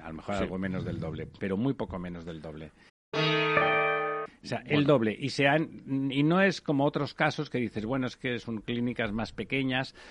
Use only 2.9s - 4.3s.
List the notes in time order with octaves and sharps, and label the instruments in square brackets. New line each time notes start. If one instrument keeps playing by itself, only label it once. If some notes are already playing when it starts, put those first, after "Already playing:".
[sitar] D#3 A3
[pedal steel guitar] D5 G5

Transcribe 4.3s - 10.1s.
O sea, el doble. Y, se y no es como otros casos que dices, bueno, es que son clínicas más pequeñas,